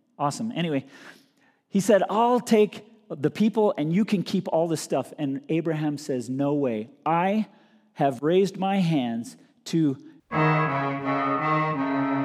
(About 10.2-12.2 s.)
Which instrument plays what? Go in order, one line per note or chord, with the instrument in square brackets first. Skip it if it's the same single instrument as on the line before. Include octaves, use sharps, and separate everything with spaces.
[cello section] D#3 [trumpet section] B3 E4 G#4 C#5 F#5
[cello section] C#3
[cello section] C#3 [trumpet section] F#4 A4 D#5
[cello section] D#3
[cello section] C#3 [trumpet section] D#4 A4 E5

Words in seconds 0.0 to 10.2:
Awesome. Anyway, he said, I'll take the people and you can keep all the stuff. And Abraham says, No way. I have raised my hands to